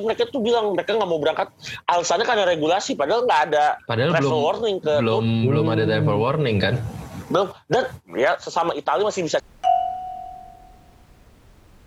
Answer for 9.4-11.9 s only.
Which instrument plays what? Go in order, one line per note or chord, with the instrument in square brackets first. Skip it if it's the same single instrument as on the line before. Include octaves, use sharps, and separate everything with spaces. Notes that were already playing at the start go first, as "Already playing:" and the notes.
[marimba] F5 F#5